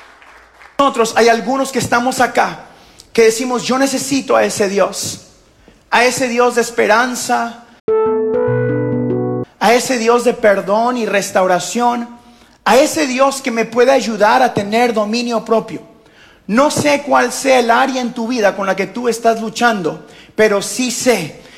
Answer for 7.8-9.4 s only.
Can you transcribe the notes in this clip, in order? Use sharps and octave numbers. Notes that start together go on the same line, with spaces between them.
A4
B3
B4
B2
D4
B3
F#4